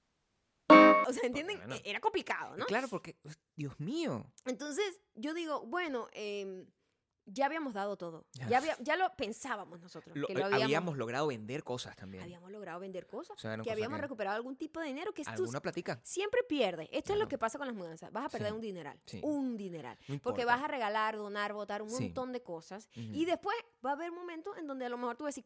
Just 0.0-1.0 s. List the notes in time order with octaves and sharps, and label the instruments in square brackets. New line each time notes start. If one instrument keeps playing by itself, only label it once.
[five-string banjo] G#3 C4 D#4 [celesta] C#6 C#7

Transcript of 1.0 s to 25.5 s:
O sea, ¿entienden? bueno. Era complicado, ¿no? Claro, porque, Dios mío. Entonces, yo digo, bueno, eh, ya habíamos dado todo. Ya. Ya, había- ya lo pensábamos nosotros. Lo- que lo habíamos, habíamos, logrado vender cosas también. habíamos logrado vender cosas. O sea, eran que cosas habíamos que- recuperado algún tipo de dinero que tú ¿Alguna platica? siempre pierdes. Esto es lo que pasa con las mudanzas. Vas a perder Sí. un dineral. Sí. Un dineral. No Porque vas a regalar, donar, votar un Sí. montón de cosas. Y después va a haber momentos en donde a lo mejor tú vas a decir,